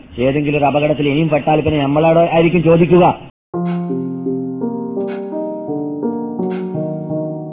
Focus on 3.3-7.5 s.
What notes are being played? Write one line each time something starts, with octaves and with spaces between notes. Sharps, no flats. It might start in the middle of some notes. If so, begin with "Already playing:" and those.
F3
C3
C3
A#3
G3
D#4
D3
A#3
F#3
D#3
D#3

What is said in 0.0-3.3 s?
ഏതെങ്കിലും ഒരു അപകടത്തിൽ ഇനിയും പെട്ടാൽ പിന്നെ നമ്മളോട് ആയിരിക്കും ചോദിക്കുക.